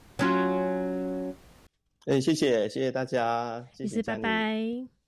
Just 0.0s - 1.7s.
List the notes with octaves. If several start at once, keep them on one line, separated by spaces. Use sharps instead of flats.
F#3 C#4 F4